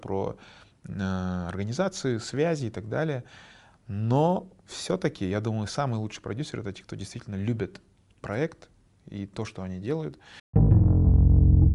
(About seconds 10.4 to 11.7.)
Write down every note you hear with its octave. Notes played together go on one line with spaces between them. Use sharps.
A1 D#3
F1 A2
B1
C2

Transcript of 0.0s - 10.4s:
про э, организации, связи и так далее. Но все-таки, я думаю, самый лучший продюсер это те, кто действительно любит проект и то, что они делают.